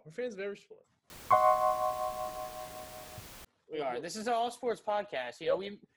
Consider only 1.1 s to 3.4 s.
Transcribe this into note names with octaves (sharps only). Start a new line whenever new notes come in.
D#5 F#5 C6 C#6